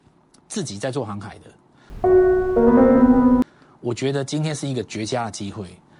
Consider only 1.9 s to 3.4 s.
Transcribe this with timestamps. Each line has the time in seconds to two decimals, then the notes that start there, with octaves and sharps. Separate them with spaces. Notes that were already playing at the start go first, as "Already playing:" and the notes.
2.04 F#4
2.56 A#3
2.67 B3
2.77 C4
2.95 B3
3.14 B3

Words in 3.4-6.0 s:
我觉得今天是一个绝佳的机会。